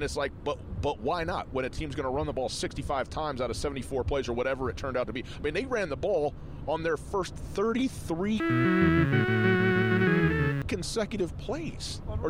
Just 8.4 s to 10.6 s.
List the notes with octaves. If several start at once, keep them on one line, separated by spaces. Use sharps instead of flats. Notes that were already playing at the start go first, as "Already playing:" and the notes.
Already playing: E4
B2
F#3
E2
C#3
A2 F#4
A2
F#3
A2
A2
F#3
F#4
E3 G#4
D#2
A4
C#3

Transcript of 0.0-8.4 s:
it's like, but but why not when a team's going to run the ball 65 times out of 74 plays or whatever it turned out to be? I mean, they ran the ball on their first 33